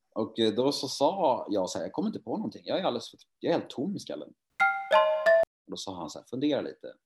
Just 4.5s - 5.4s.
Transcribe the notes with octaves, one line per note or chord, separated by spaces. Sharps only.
G5 F6 C7
C#5 D#5 A5 C6
E5 A6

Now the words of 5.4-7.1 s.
Och då sa han så här, fundera lite.